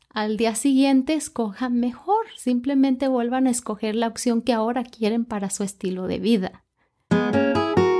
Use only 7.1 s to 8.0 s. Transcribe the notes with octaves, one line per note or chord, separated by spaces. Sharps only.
G#3 B3
A#3 C#4
E4 G#4
F#4 A#4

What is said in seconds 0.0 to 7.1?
Al día siguiente escojan mejor, simplemente vuelvan a escoger la opción que ahora quieren para su estilo de vida